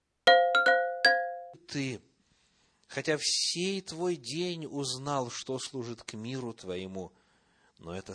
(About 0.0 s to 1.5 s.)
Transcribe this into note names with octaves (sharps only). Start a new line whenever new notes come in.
C5 F5
F6
C5 F5 F#6
C5 F5 G#6